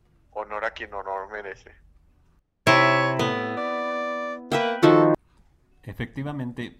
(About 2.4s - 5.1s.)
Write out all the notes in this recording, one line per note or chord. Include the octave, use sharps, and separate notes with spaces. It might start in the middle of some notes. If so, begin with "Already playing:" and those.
C3 E4 C#5
A2 B3
D5
A#3 B4 E5 G5
D#3 F3 F#4 A4